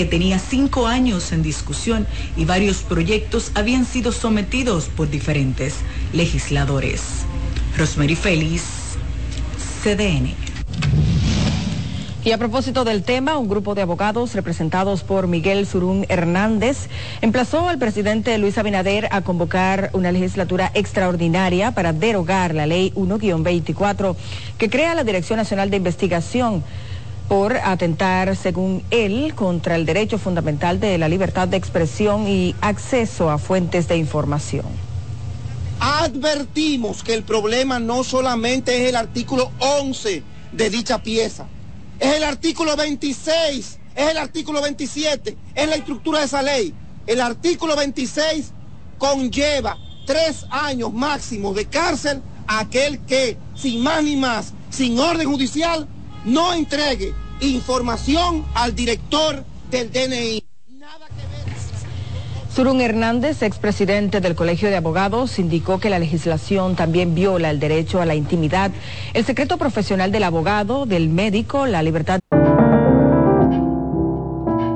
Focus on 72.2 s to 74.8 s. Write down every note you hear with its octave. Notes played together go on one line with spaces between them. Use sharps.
D2 C3 E3 D4
E4
A#3
A#3
D2 C3 E3 C4
D4
E4
G4
C2 C3 E3 F4
C2 C3 E3
A#2 E4